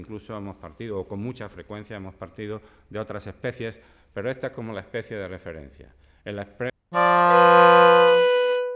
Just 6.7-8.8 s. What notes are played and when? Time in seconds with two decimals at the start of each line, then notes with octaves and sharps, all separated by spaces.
6.94 F3 D5
7.28 B4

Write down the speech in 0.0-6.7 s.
incluso hemos partido, o con mucha frecuencia hemos partido de otras especies, pero esta es como la especie de referencia. Es la,